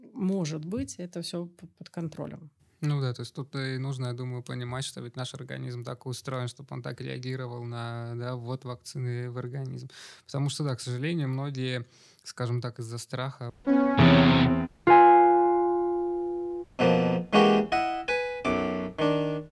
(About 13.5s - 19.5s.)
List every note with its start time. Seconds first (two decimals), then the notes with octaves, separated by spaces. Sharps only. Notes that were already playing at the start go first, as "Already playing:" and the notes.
13.67 B3 C#4
13.98 E2 C3 F#3 C4
14.87 F4 B4 G#5
16.79 F2 B2 F3 A#3
17.33 E3 G#3 A#3 C#4 F#4 G4
17.72 E4 D#5 F#5
18.08 B4 G#5
18.45 B1 F#2 D6
18.99 D#3 D4